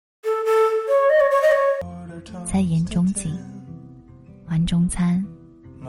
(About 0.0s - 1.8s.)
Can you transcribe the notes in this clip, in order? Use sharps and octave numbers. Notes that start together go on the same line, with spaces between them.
A4
A4
C#5
D#5
C#5
C#5
D#5
C#5